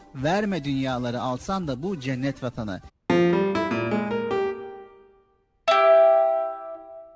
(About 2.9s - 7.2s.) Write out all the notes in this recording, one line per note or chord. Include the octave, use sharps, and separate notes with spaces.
F3
G3
E4
A#2
G#3
A#4
G4
E4 G4